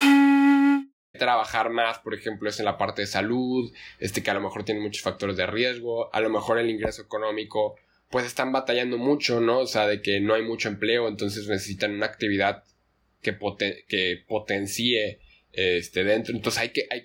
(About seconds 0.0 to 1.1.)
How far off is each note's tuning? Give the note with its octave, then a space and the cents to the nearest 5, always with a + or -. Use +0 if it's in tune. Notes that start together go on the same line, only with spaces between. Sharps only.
C#4 +15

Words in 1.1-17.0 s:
trabajar más, por ejemplo, es en la parte de salud, este que a lo mejor tiene muchos factores de riesgo, a lo mejor el ingreso económico, pues están batallando mucho, ¿no? O sea, de que no hay mucho empleo, entonces necesitan una actividad que, que potencie este, dentro. Entonces hay que, hay